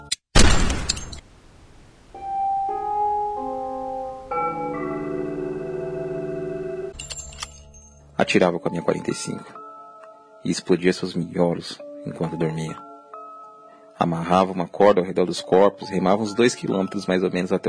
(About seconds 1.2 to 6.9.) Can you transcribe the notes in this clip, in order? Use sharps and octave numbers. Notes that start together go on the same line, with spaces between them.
G5
G#4
C4
D2 E3 B4 G#5
F#4 G4 E5